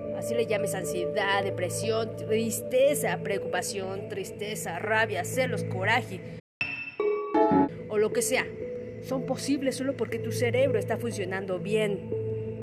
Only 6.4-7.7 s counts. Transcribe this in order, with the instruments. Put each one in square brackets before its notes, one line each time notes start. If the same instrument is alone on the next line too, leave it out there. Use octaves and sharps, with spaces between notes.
[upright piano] E7
[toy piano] G#4
[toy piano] D#4 E5 [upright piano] A4
[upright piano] F#2 F#3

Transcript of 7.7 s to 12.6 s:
o lo que sea, son posibles solo porque tu cerebro está funcionando bien.